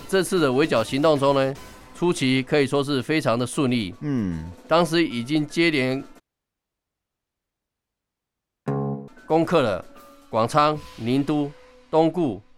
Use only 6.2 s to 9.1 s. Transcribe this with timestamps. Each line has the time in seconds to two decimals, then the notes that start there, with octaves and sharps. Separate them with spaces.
8.68 C#2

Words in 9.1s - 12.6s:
攻克了广昌、宁都、东固、